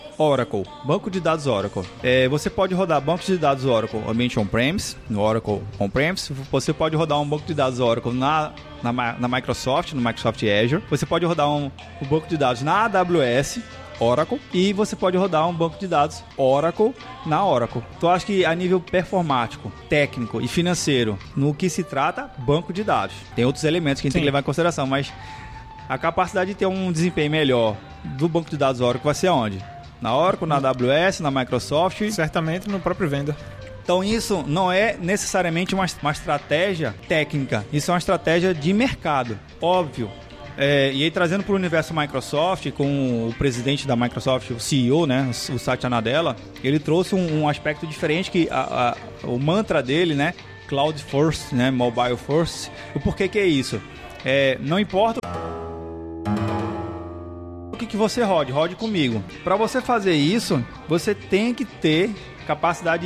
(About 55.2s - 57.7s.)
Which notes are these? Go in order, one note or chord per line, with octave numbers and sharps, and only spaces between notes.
F2
E2
G#2
G2
F#2
F2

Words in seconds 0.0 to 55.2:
Oracle, banco de dados Oracle. É, você pode rodar bancos de dados Oracle ambiente on-premise, no Oracle on-premise. Você pode rodar um banco de dados Oracle na, na, na Microsoft, no Microsoft Azure. Você pode rodar um, um banco de dados na AWS, Oracle e você pode rodar um banco de dados Oracle na Oracle. Então acho que a nível performático, técnico e financeiro, no que se trata, banco de dados. Tem outros elementos que a gente Sim. tem que levar em consideração, mas a capacidade de ter um desempenho melhor do banco de dados Oracle vai ser onde? Na Oracle, na AWS, na Microsoft? Certamente no próprio venda. Então isso não é necessariamente uma, uma estratégia técnica, isso é uma estratégia de mercado, óbvio. É, e aí trazendo para o universo Microsoft, com o presidente da Microsoft, o CEO, né, o Satya Nadella, ele trouxe um, um aspecto diferente que a, a, o mantra dele, né, Cloud First, né, Mobile First. O porquê que é isso? É, não importa